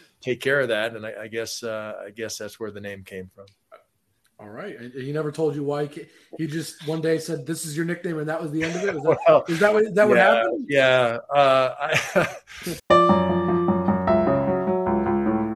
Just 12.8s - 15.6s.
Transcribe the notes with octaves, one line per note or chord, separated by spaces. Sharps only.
F3 D5
F#2
F3
F3
F#2
F#2
C#2 E5
C#3
F#3
F#3
C#2
C#2
A2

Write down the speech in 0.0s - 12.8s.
take care of that. And I, I guess uh, I guess that's where the name came from. All right. He never told you why. He just one day said, "This is your nickname," and that was the end of it. Is that, well, is that what is that yeah, what happened? Yeah. Uh, I,